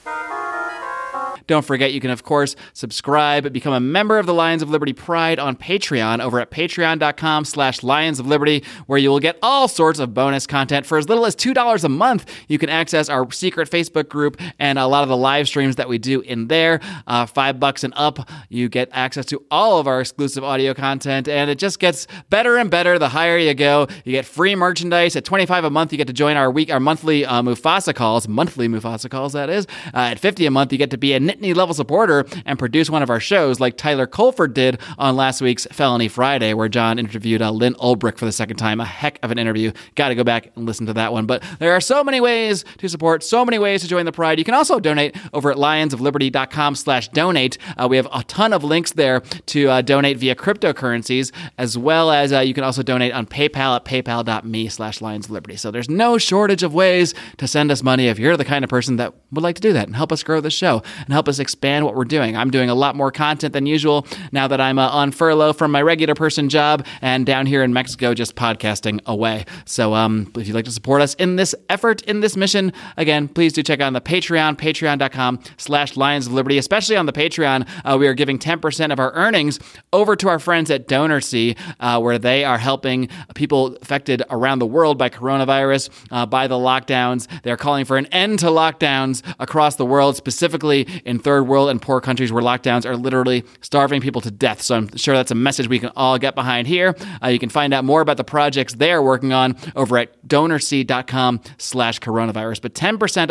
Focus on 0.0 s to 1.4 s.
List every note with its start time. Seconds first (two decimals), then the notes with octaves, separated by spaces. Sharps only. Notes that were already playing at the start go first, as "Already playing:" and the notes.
0.06 D#4 A#4 B4 F5
0.30 F4 F#4 G#4
0.52 E4 F4 A#4 D#5
0.68 G#5 B5
0.82 C5 C#5
1.13 C4 C#4 F#4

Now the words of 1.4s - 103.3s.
don't forget you can, of course, subscribe, become a member of the Lions of Liberty Pride on Patreon over at patreon.com slash Lions of Liberty, where you will get all sorts of bonus content for as little as $2 a month. You can access our secret Facebook group and a lot of the live streams that we do in there. Uh, five bucks and up, you get access to all of our exclusive audio content, and it just gets better and better the higher you go. You get free merchandise at 25 a month. You get to join our week, our monthly uh, Mufasa calls, monthly Mufasa calls, that is. Uh, at 50 a month, you get to be a Nittany level supporter and produce one of our shows, like Tyler Colford did on last week's Felony Friday, where John interviewed uh, Lyn Ulbricht for the second time. A heck of an interview. Got to go back and listen to that one. But there are so many ways to support, so many ways to join the Pride. You can also donate over at lionsofliberty.com slash donate. Uh, we have a ton of links there to uh, donate via cryptocurrencies, as well as uh, you can also donate on PayPal at paypal.me slash lions of liberty. So there's no shortage of ways to send us money if you're the kind of person that would like to do that and help us grow the show and help us expand what we're doing. I'm doing a lot more content than usual now that I'm uh, on furlough from my regular person job and down here in Mexico just podcasting away. So um, if you'd like to support us in this effort, in this mission, again, please do check out the Patreon, patreon.com slash Lions of Liberty. Especially on the Patreon, uh, we are giving 10% of our earnings over to our friends at DonorSee, uh, where they are helping people affected around the world by coronavirus, uh, by the lockdowns. They're calling for an end to lockdowns across the world, specifically in third world and poor countries where lockdowns are literally starving people to death. So I'm sure that's a message we can all get behind here. Uh, you can find out more about the projects they're working on over at donorsee.com slash coronavirus. But 10%